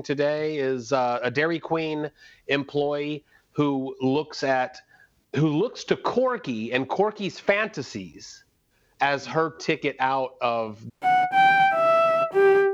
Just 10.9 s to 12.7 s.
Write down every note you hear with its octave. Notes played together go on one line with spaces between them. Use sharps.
F#5
G5
E5
G4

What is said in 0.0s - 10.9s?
today, is uh, a Dairy Queen employee who looks at who looks to Corky and Corky's fantasies as her ticket out of